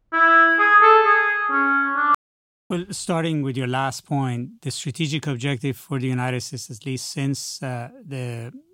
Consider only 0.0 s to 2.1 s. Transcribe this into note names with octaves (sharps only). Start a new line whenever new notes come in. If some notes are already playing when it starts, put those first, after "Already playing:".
E4
G#4
A4
G#4
C#4
D4